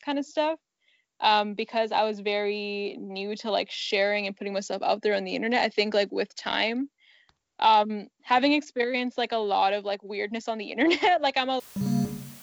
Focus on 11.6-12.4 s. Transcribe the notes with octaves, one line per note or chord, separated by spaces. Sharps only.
C#3 G3 A#3